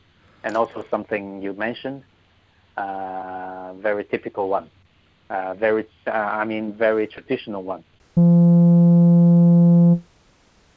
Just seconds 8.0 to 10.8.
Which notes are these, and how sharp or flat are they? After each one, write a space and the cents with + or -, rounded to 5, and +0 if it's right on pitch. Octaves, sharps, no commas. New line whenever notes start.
F3 -30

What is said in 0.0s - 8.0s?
and also something you mentioned, uh, very typical one, uh, very uh, I mean very traditional one.